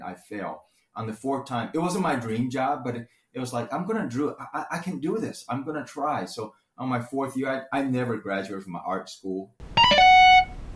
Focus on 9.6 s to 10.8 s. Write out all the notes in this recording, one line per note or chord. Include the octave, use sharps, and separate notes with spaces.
A#5
B5
D5
F#5